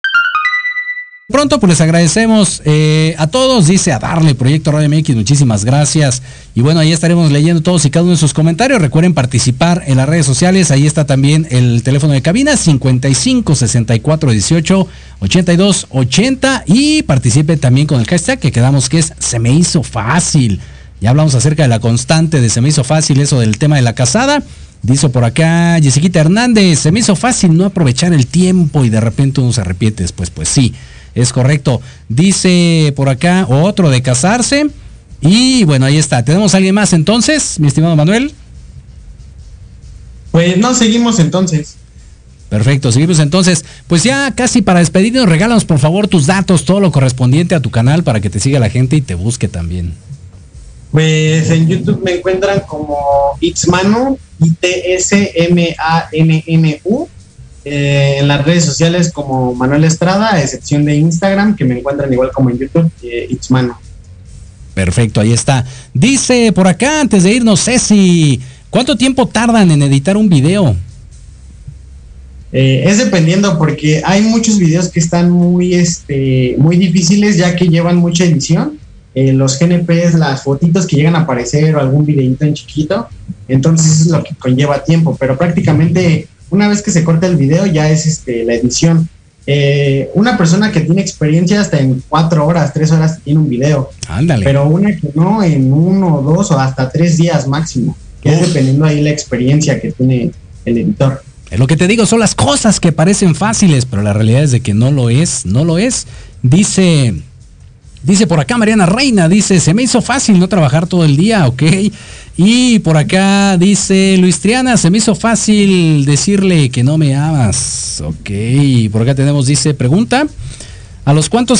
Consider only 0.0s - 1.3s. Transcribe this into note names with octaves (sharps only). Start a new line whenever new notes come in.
G6
F6
F#6
D#6
B6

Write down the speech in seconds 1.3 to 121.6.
pronto, pues les agradecemos eh, a todos. Dice a darle Proyecto Radio MX, muchísimas gracias. Y bueno, ahí estaremos leyendo todos y cada uno de sus comentarios. Recuerden participar en las redes sociales. Ahí está también el teléfono de cabina 55 64 18 82 80. Y participe también con el hashtag que quedamos que es Se me hizo fácil. Ya hablamos acerca de la constante de Se me hizo fácil, eso del tema de la casada. Dice por acá Jessiquita Hernández, se me hizo fácil no aprovechar el tiempo y de repente uno se arrepiente después. Pues sí, es correcto. Dice por acá otro de casarse. Y bueno, ahí está. ¿Tenemos a alguien más entonces, mi estimado Manuel? Pues no, seguimos entonces. Perfecto, seguimos entonces. Pues ya casi para despedirnos, regálanos por favor tus datos, todo lo correspondiente a tu canal para que te siga la gente y te busque también. Pues en YouTube me encuentran como Itzmanu, I-T-S-M-A-N-N-U. Eh, en las redes sociales como Manuel Estrada, a excepción de Instagram, que me encuentran igual como en YouTube, eh, Itzmanu. Perfecto, ahí está. Dice por acá, antes de irnos, Ceci, ¿cuánto tiempo tardan en editar un video? Eh, es dependiendo porque hay muchos videos que están muy, este, muy difíciles ya que llevan mucha edición. Eh, los GNPs, las fotitos que llegan a aparecer o algún videito en chiquito. Entonces eso es lo que conlleva tiempo, pero prácticamente una vez que se corta el video ya es este, la edición. Eh, una persona que tiene experiencia hasta en cuatro horas, tres horas tiene un video. Ándale. Pero una que no, en uno, dos o hasta tres días máximo. Que es dependiendo ahí la experiencia que tiene el editor. Lo que te digo, son las cosas que parecen fáciles, pero la realidad es de que no lo es, no lo es. Dice, dice por acá Mariana Reina, dice, se me hizo fácil no trabajar todo el día, ok. Y por acá dice Luis Triana, se me hizo fácil decirle que no me amas, ok. Por acá tenemos, dice, pregunta, ¿a los cuántos